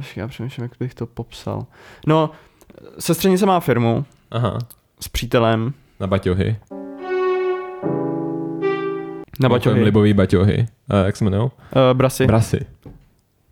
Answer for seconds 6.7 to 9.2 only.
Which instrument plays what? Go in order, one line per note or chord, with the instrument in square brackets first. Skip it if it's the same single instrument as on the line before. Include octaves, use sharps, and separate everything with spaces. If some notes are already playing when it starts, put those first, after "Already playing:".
Already playing: [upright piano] G3 C#4 G4
[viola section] F#4
[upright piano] C#3 E3 G3
[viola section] G4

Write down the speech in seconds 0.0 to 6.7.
já přemýšlím, jak bych to popsal. No, sestřenice má firmu Aha, s přítelem na baťohy.